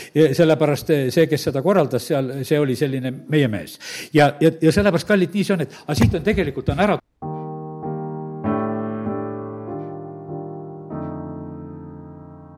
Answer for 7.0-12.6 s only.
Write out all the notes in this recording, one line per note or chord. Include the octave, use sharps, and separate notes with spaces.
D#3 G3 A#3
D#3 G3 A#3
A2 A3 D4 G4
A2 A3 D4 G4
D#3 G3 D4 F4
D#3 G3 D4 F4
F2 D3 A3 D#4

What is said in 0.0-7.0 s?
sellepärast eh, see, kes seda korraldas seal, see oli selline meie mees. ja, ja, ja sellepärast, kallid, nii see on, et aga siit on tegelikult, on ära